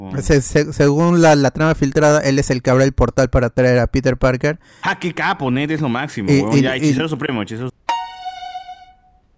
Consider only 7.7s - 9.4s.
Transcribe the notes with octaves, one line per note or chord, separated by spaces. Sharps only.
F#5 A#5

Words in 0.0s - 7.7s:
huevón? Se- se- según la, la trama filtrada, él es el que abre el portal para traer a Peter Parker. Ah, qué capo, Ned es lo máximo, Y- y- ya, y- hechicero supremo, hechicero Y